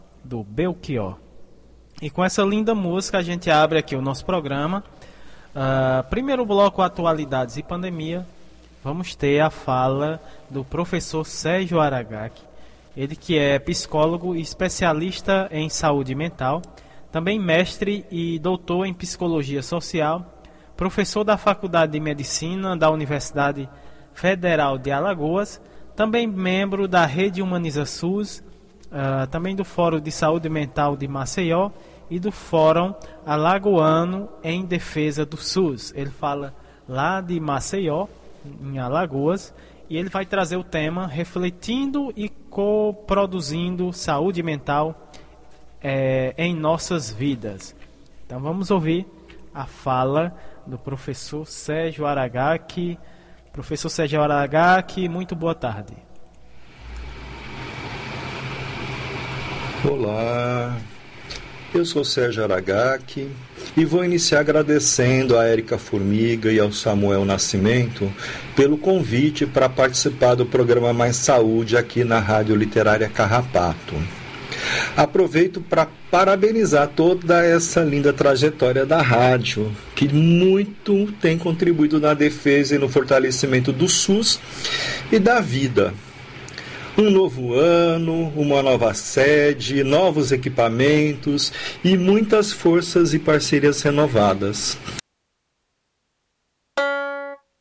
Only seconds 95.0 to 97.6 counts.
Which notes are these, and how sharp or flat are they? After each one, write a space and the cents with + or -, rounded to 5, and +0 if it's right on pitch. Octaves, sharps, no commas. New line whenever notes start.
C#4 +25